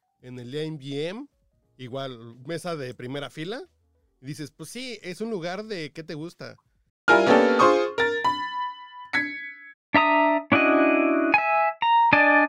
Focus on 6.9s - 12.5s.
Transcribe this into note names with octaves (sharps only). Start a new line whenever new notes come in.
G3 E4 F4 A#4 G#5 F6
A#3 B3 C#4 D4 G4 A4
F4 G#4 C5 C6 C#6 D#6
A#4 A6
B5
G#6 B6 C#7
D4 E5 A#5 D#6
C#4 D4 E4 F#4 D#5
E5 G#5
A#5
D4 D5 D#5 G#5 A5